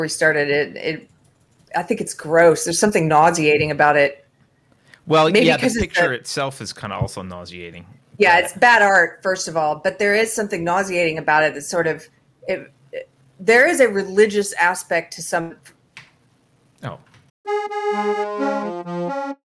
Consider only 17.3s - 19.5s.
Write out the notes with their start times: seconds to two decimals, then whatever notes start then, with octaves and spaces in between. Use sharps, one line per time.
17.46 G#4
17.70 G#4
17.93 G#3
18.15 G#3
18.39 C#4
18.62 F3
18.85 F3
19.08 C#4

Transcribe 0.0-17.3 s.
we started it. It I think it's gross. There's something nauseating about it. Well, maybe yeah, the it's picture the- itself is kind of also nauseating. Yeah, it's bad art first of all, but there is something nauseating about it. That sort of it, it- there is a religious aspect to some Oh,